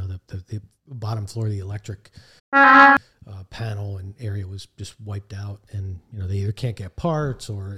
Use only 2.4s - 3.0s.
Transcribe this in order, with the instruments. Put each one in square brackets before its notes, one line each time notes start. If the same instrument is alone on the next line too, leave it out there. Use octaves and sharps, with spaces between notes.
[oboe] C#4
C4
C#4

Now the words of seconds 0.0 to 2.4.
know, the the, the bottom floor of the electric